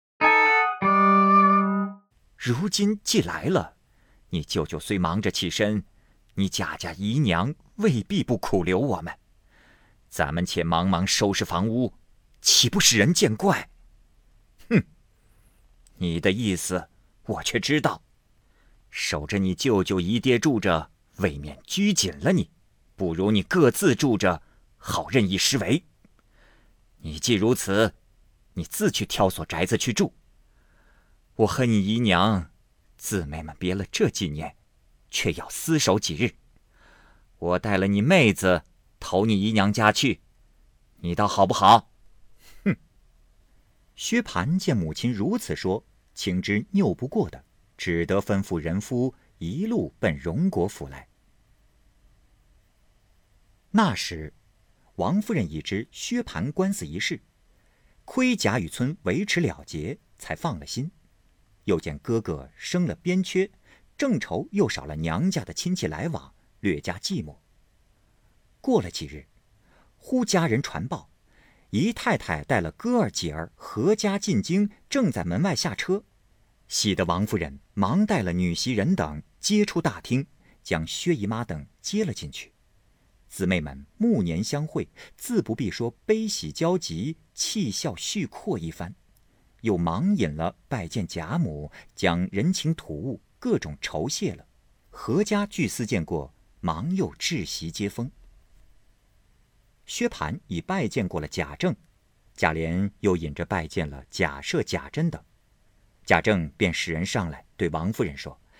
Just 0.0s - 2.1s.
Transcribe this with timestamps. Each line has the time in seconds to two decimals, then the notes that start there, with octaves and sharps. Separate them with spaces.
0.21 D#4 A4 G#5
0.45 G#4 F#5
0.82 G3 G#3 D5